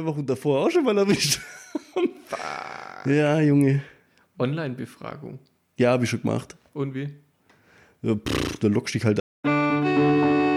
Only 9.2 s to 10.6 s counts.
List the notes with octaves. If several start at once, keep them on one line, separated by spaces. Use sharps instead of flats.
D3 D4
D3
F#4
D3
D4